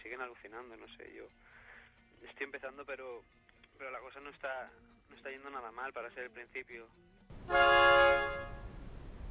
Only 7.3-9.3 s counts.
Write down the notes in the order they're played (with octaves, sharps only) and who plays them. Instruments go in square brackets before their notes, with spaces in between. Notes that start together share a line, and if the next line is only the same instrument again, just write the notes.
[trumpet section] F4 G#4 C#5 F5